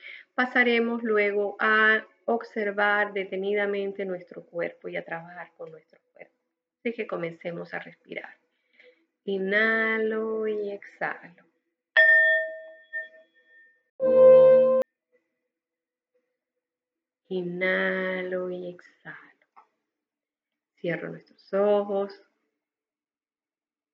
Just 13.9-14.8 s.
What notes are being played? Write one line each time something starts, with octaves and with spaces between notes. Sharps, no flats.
D#2 D#3 A#3 C5